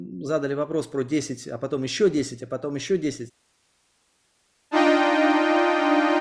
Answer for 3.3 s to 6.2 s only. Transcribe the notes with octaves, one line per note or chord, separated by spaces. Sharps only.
D4 D#4 F4 D#5 G5